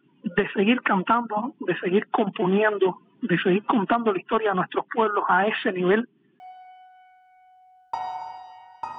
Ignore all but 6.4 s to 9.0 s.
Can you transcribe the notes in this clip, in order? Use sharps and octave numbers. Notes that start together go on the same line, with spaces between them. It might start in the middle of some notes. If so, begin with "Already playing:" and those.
Already playing: F#5
F#5 A#5
A#5 D#6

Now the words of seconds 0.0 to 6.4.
de seguir cantando, de seguir componiendo, de seguir contando la historia de nuestros pueblos a ese nivel